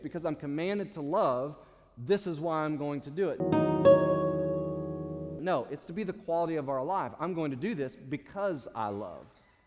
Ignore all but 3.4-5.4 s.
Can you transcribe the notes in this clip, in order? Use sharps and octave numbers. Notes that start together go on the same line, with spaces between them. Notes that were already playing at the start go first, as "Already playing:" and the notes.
Already playing: E2 D#3 F#3
D#4
C#5